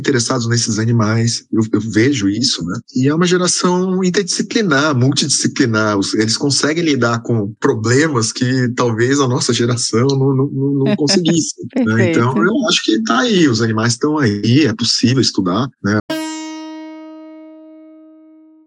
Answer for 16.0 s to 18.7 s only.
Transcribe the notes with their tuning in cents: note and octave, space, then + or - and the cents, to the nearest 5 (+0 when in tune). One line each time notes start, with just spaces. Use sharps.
D#4 +20